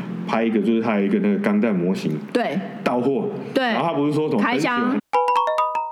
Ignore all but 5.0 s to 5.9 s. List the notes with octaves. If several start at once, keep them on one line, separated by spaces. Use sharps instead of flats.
B4 G#5 B5
B5
A#5 C#6
D#5
B5 D#6
A#5